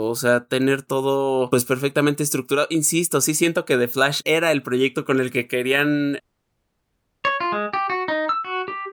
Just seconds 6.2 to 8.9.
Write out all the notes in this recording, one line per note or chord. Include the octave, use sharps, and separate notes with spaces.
C#5
F4
G#3
G4
F#4
D#4
E6
F#4
G4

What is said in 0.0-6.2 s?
O sea, tener todo pues perfectamente estructurado. Insisto, sí siento que The Flash era el proyecto con el que querían